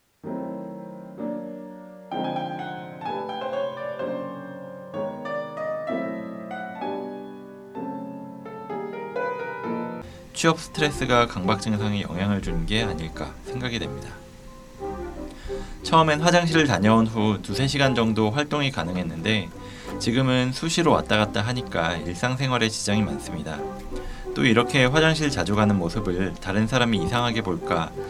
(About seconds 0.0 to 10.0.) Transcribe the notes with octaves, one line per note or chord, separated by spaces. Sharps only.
D#3 F#3 A3 C4 E4
F#3 A#3 D4
D3 F3 G#3 C4 D#4 G5
G#5
G5
F#5
A5
A3 D4 G4 B4 G#5
G5
C5
C#5
D5
C#3 F#3 A#3 D4 C5
D#3 G#3 B3 C#5
D5
D#5
F#3 A3 C4 E4 E5
F#5
A5
G3 B3 D4 F#4 G#5
C#3 F#3 A3 C4 A5
A4
D#3 G3 A#3 G#4
A#4
B4
A#4
A#2 F3 A#3 D#4 A4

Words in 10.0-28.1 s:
취업 스트레스가 강박 증상에 영향을 준 게 아닐까 생각이 됩니다. 처음엔 화장실을 다녀온 후 두세 시간 정도 활동이 가능했는데 지금은 수시로 왔다 갔다 하니까 일상생활에 지장이 많습니다. 또 이렇게 화장실 자주 가는 모습을 다른 사람이 이상하게 볼까